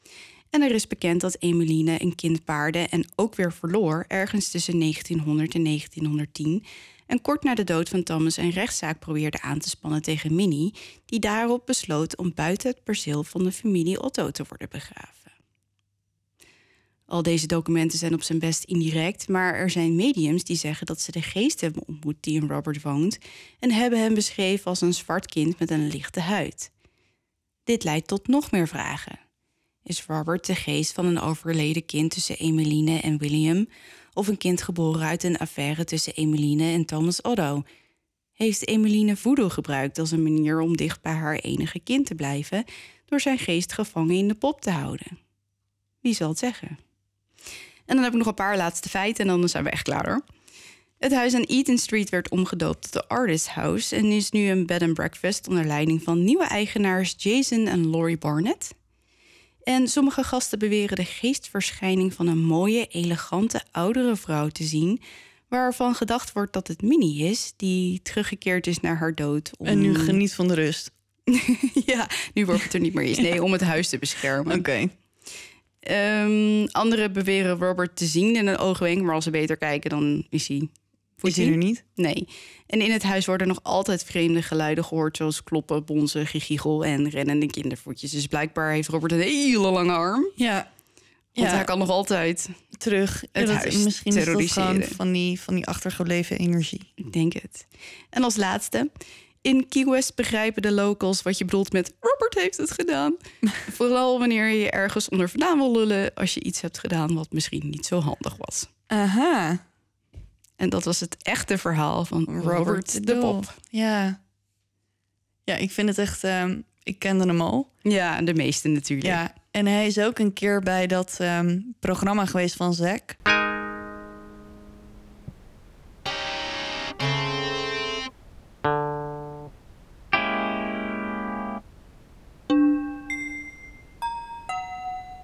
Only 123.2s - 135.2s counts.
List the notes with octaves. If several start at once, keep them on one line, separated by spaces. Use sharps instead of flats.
G#3 D#4 A#4 G#5
C#4 D#4 G4
C#3 A3 C4 A5
D3
G#3 A#3 C#4 E4 G4
D4
C7
A#5
F#5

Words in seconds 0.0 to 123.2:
En er is bekend dat Emeline een kind paarde en ook weer verloor ergens tussen 1900 en 1910. En kort na de dood van Thomas een rechtszaak probeerde aan te spannen tegen Minnie, die daarop besloot om buiten het perceel van de familie Otto te worden begraven. Al deze documenten zijn op zijn best indirect, maar er zijn mediums die zeggen dat ze de geest hebben ontmoet die in Robert woont en hebben hem beschreven als een zwart kind met een lichte huid. Dit leidt tot nog meer vragen. Is Robert de geest van een overleden kind tussen Emeline en William, of een kind geboren uit een affaire tussen Emeline en Thomas Otto? Heeft Emeline voodoo gebruikt als een manier om dicht bij haar enige kind te blijven, door zijn geest gevangen in de pop te houden? Wie zal het zeggen? En dan heb ik nog een paar laatste feiten en dan zijn we echt klaar hoor. Het huis aan Eaton Street werd omgedoopt tot de Artist House en is nu een bed and breakfast onder leiding van nieuwe eigenaars Jason en Laurie Barnett. En sommige gasten beweren de geestverschijning van een mooie, elegante oudere vrouw te zien, waarvan gedacht wordt dat het Minnie is, die teruggekeerd is naar haar dood. Om... En nu geniet van de rust. ja, nu wordt het er niet meer is. Nee, om het huis te beschermen. Oké. Um, anderen beweren Robert te zien in een oogwenk, maar als ze beter kijken, dan is hij. Is hij er niet? Nee. En in het huis worden nog altijd vreemde geluiden gehoord, zoals kloppen, bonzen, gegiegel en rennende kindervoetjes. Dus blijkbaar heeft Robert een hele lange arm. Ja. Want hij kan nog altijd terug het Ja, huis misschien is dat terroriseren. gewoon van die, van die achtergebleven energie. Ik denk het. En als laatste. In Key West begrijpen de locals wat je bedoelt met Robert heeft het gedaan. Vooral wanneer je ergens onder vandaan wil lullen als je iets hebt gedaan wat misschien niet zo handig was. Aha. En dat was het echte verhaal van Robert, de Pop. Ja. Ja, ik vind het echt... ehm, ik kende hem al. Ja, de meeste natuurlijk. Ja, en hij is ook een keer bij dat ehm, programma geweest van Zack.